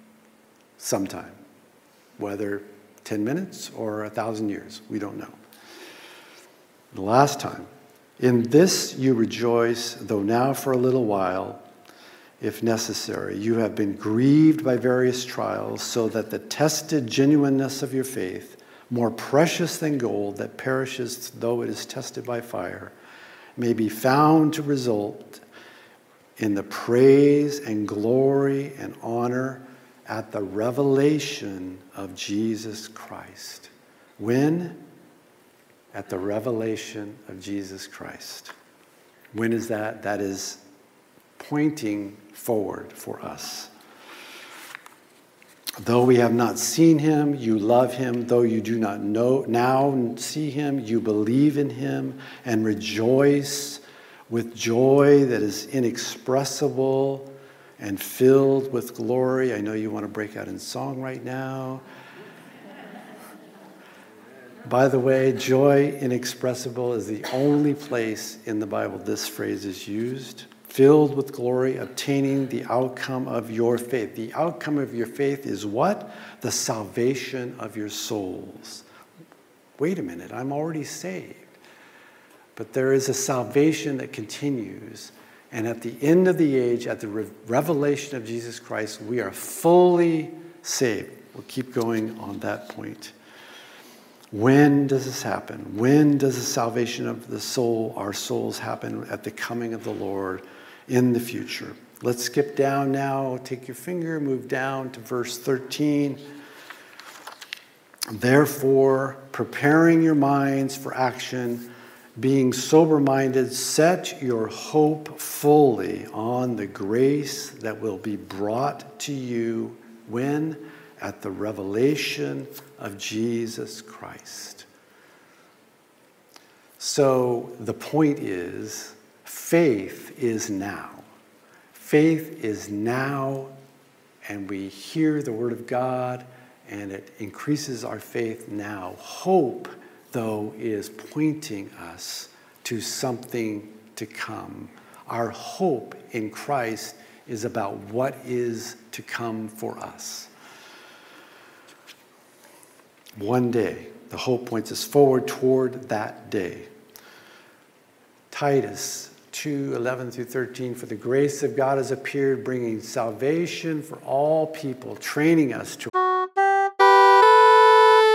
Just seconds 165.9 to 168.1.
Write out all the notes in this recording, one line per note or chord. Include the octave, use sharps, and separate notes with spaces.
F#4
G4
G4 B4
A4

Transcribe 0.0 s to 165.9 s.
sometime. Whether 10 minutes or a thousand years, we don't know. The last time. In this you rejoice, though now for a little while if necessary. You have been grieved by various trials, so that the tested genuineness of your faith, more precious than gold that perishes though it is tested by fire, may be found to result in the praise and glory and honor at the revelation of Jesus Christ. When? At the revelation of Jesus Christ. When is that? That is pointing forward for us. Though we have not seen him, you love him. Though you do not know now see him, you believe in him and rejoice with joy that is inexpressible and filled with glory. I know you want to break out in song right now. By the way, joy inexpressible is the only place in the Bible this phrase is used. filled with glory, obtaining the outcome of your faith. The outcome of your faith is what? The salvation of your souls. Wait a minute, I'm already saved. But there is a salvation that continues. And at the end of the age, at the re- revelation of Jesus Christ, we are fully saved. We'll keep going on that point. When does this happen? When does the salvation of the soul, our souls, happen at the coming of the Lord in the future? Let's skip down now. Take your finger, move down to verse 13. Therefore, preparing your minds for action, being sober minded, set your hope fully on the grace that will be brought to you when? At the revelation of Jesus Christ. So the point is faith is now. Faith is now, and we hear the Word of God, and it increases our faith now. Hope, though, is pointing us to something to come. Our hope in Christ is about what is to come for us. One day, the hope points us forward toward that day. Titus 2 11 through 13. For the grace of God has appeared, bringing salvation for all people, training us to